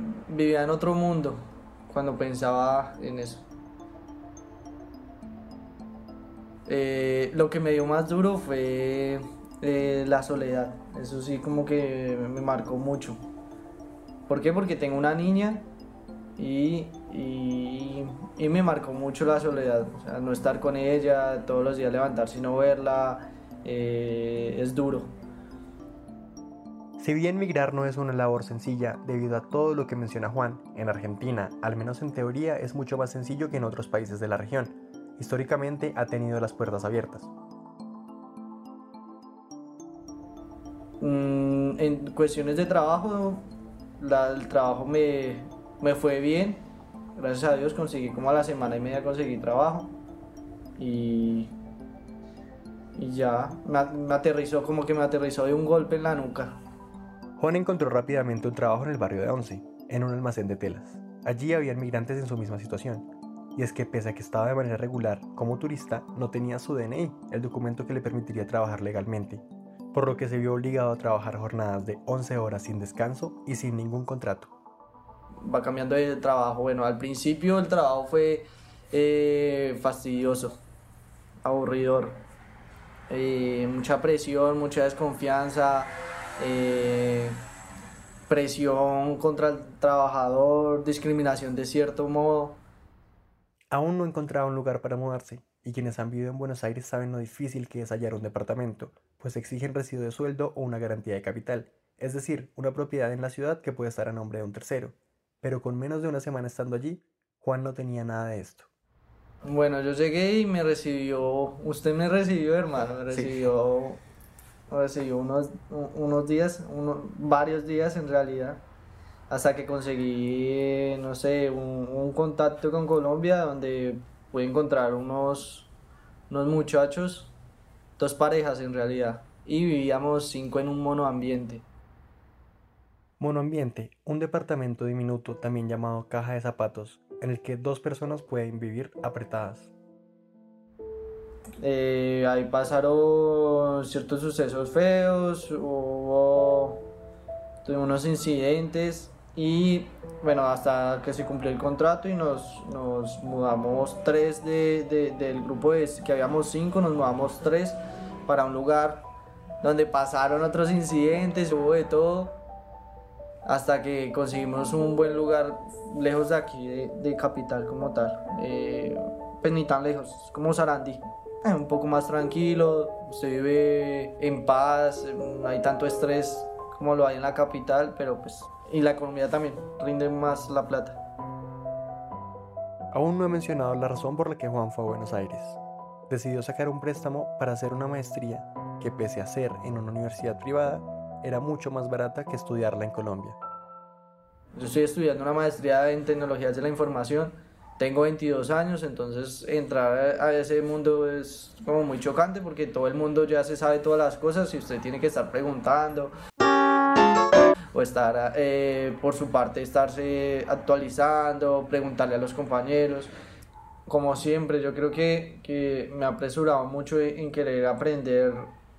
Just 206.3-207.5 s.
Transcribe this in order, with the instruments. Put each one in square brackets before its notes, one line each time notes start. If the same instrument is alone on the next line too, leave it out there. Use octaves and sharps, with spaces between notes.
[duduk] C#4 [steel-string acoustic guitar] G4 [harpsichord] A#4
[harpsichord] G#3 [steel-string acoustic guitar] F4 A5
[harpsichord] A4 C#5
[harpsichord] F#3 C4 [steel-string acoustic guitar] D4 E4 C#5 [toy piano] D5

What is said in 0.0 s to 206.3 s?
vivía en otro mundo cuando pensaba en eso. Eh, lo que me dio más duro fue eh, la soledad. Eso sí, como que me marcó mucho. ¿Por qué? Porque tengo una niña y, y, y, me marcó mucho la soledad. O sea, no estar con ella, todos los días levantarse y no verla, eh, es duro. Si bien migrar no es una labor sencilla debido a todo lo que menciona Juan, en Argentina, al menos en teoría, es mucho más sencillo que en otros países de la región. Históricamente ha tenido las puertas abiertas. Mm, en cuestiones de trabajo, la, el trabajo me, me fue bien. Gracias a Dios conseguí como a la semana y media conseguí trabajo. Y, y ya me, aterrizó, como que me aterrizó de un golpe en la nuca. Juan encontró rápidamente un trabajo en el barrio de Once, en un almacén de telas. Allí había migrantes en su misma situación, y es que pese a que estaba de manera regular como turista, no tenía su DNI, el documento que le permitiría trabajar legalmente, por lo que se vio obligado a trabajar jornadas de 11 horas sin descanso y sin ningún contrato. Va cambiando de trabajo, bueno, al principio el trabajo fue eh, fastidioso, aburridor, eh, mucha presión, mucha desconfianza, eh, presión contra el trabajador, discriminación de cierto modo. Aún no encontraba un lugar para mudarse, y quienes han vivido en Buenos Aires saben lo difícil que es hallar un departamento, pues exigen residuo de sueldo o una garantía de capital, es decir, una propiedad en la ciudad que puede estar a nombre de un tercero. Pero con menos de una semana estando allí, Juan no tenía nada de esto. Bueno, yo llegué y me recibió, usted me recibió, hermano, me recibió, sí. me recibió unos, unos días, unos, varios días en realidad, hasta que conseguí, no sé, un, un contacto con Colombia donde pude encontrar unos, unos muchachos, dos parejas en realidad, y vivíamos cinco en un monoambiente. Monoambiente, un departamento diminuto también llamado caja de zapatos, en el que dos personas pueden vivir apretadas. Eh, ahí pasaron ciertos sucesos feos, hubo unos incidentes y bueno, hasta que se cumplió el contrato y nos, nos mudamos tres de, de, del grupo de, que habíamos cinco, nos mudamos tres para un lugar donde pasaron otros incidentes, hubo de todo, hasta que conseguimos un buen lugar lejos de aquí, de, de capital como tal, eh, pues ni tan lejos, como Sarandí, eh, un poco más tranquilo, se vive en paz, no hay tanto estrés como lo hay en la capital, pero pues y la economía también rinde más la plata. Aún no he mencionado la razón por la que Juan fue a Buenos Aires. decidió sacar un préstamo para hacer una maestría que pese a ser en una universidad privada, era mucho más barata que estudiarla en Colombia. Yo estoy estudiando una maestría en tecnologías de la información, tengo 22 años, entonces entrar a ese mundo es como muy chocante porque todo el mundo ya se sabe todas las cosas y usted tiene que estar preguntando